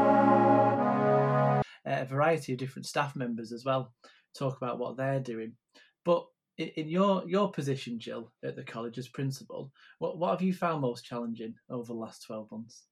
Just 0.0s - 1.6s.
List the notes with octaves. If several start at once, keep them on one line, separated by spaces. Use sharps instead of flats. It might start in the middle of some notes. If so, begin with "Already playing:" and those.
Already playing: A#2 G#3 C#4
C#3 G#3 B3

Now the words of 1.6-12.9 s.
uh, a variety of different staff members as well talk about what they're doing. But in your your position, Jill, at the college as principal, what what have you found most challenging over the last twelve months?